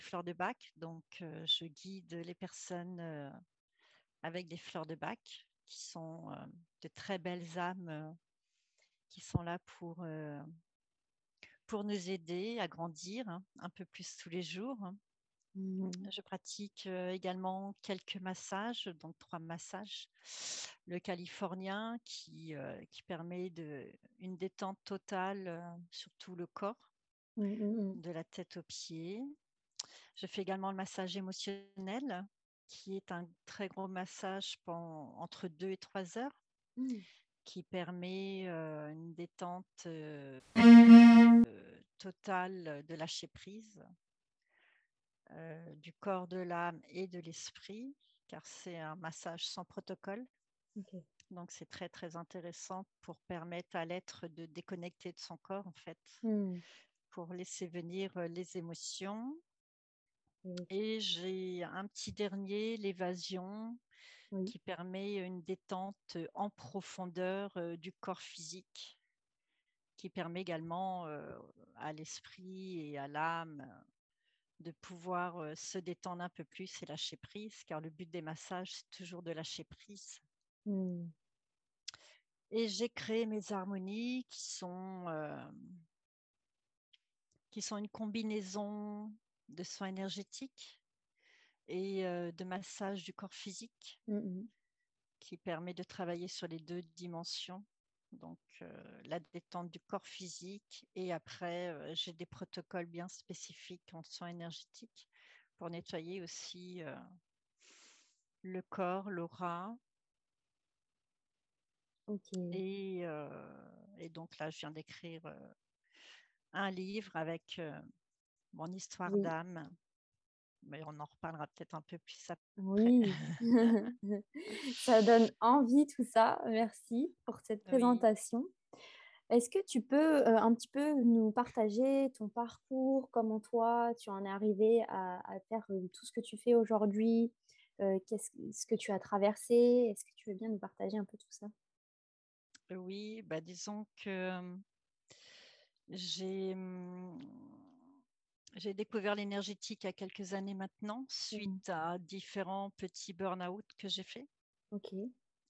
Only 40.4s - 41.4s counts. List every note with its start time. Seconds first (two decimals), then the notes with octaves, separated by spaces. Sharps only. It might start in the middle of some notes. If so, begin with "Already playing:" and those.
40.58 A#3
40.90 A#3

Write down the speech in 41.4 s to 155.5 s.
totale de lâcher prise du corps, de l'âme et de l'esprit, car c'est un massage sans protocole. Donc c'est très très intéressant pour permettre à l'être de déconnecter de son corps en fait, mmh. pour laisser venir les émotions et j'ai un petit dernier, l'évasion, qui permet une détente en profondeur du corps physique, qui permet également à l'esprit et à l'âme de pouvoir se détendre un peu plus et lâcher prise, car le but des massages, c'est toujours de lâcher prise. Mmh. Et j'ai créé mes harmonies qui sont, qui sont une combinaison de soins énergétiques et de massage du corps physique mmh qui permet de travailler sur les deux dimensions. Donc, la détente du corps physique et après, j'ai des protocoles bien spécifiques en soins énergétiques pour nettoyer aussi le corps, l'aura. Et, et, donc là, je viens d'écrire un livre avec mon histoire d'âme. Mais on en reparlera peut-être un peu plus après. Oui, ça donne envie tout ça. Merci pour cette présentation. Est-ce que tu peux euh, un petit peu nous partager ton parcours, comment toi tu en es arrivé à, faire euh, tout ce que tu fais aujourd'hui, euh, qu'est-ce que tu as traversé? Est-ce que tu veux bien nous partager un peu tout ça? Oui, bah disons que j'ai hum, j'ai découvert l'énergétique il y a quelques années maintenant, mmh. suite à différents petits burn-out que j'ai fait. Ok.